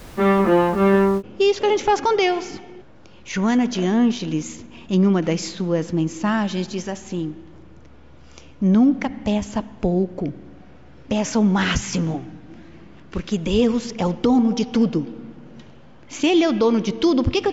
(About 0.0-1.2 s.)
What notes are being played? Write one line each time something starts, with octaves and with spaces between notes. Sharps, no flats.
G3
F3
G3